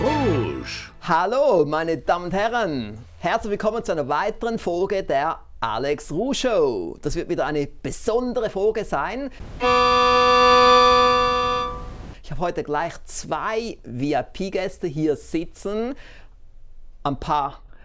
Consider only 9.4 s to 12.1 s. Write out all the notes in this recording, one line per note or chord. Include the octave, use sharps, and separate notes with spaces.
B3 D6